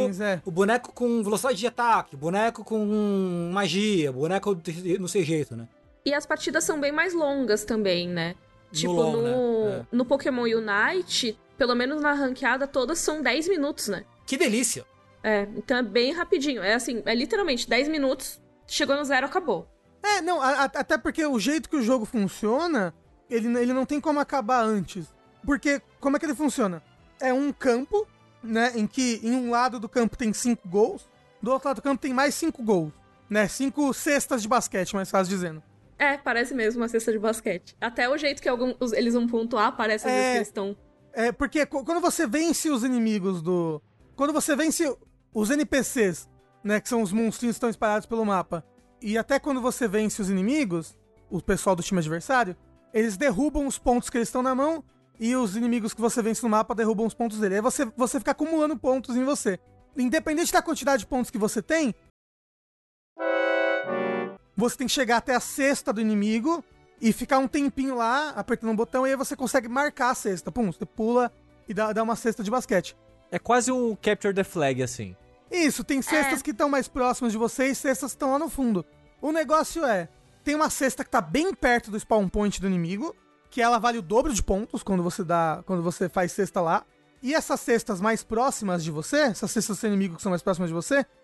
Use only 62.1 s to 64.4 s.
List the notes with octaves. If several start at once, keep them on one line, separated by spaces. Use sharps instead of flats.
E4 G4 C5 C#5 E5 F#5
C#3 F#3 G3 A#3 C#4 D4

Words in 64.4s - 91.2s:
você tem que chegar até a cesta do inimigo e ficar um tempinho lá, apertando um botão, e aí você consegue marcar a cesta. Pum, você pula e dá, dá uma cesta de basquete. É quase um Capture the Flag, assim. Isso, tem cestas que estão mais próximas de você e cestas que estão lá no fundo. O negócio é, tem uma cesta que tá bem perto do spawn point do inimigo, que ela vale o dobro de pontos quando você dá, quando você faz cesta lá. E essas cestas mais próximas de você, essas cestas do inimigo que são mais próximas de você,